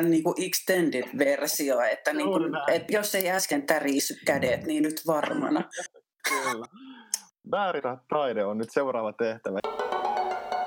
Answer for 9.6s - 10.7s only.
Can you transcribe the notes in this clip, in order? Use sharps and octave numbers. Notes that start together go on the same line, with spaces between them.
A4
B4
F#4
G#5
F#5
F5
F#5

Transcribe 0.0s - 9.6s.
niin kuin extended-versio, että niin kuin, että jos ei äsken tärisy kädet, niin nyt varmana. Kyllä. Määritä taide on nyt seuraava tehtävä